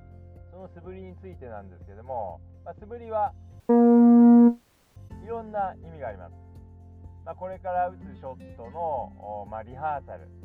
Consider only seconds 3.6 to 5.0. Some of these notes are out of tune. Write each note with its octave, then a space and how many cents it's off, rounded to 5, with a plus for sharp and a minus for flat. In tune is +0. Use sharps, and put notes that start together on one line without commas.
A#3 +30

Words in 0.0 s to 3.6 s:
その素振りについてなんですけども、まあ、素振りは